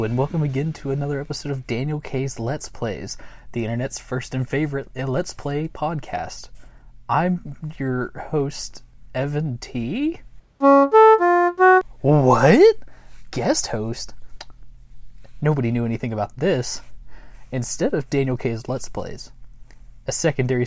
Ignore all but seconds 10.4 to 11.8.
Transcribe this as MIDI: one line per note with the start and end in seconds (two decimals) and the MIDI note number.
10.63 10.83 61
10.93 11.13 69
11.20 11.47 65
11.59 11.77 66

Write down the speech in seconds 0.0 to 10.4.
and welcome again to another episode of Daniel K's Let's Plays, the internet's first and favorite uh, Let's Play podcast. I'm your host, Evan T.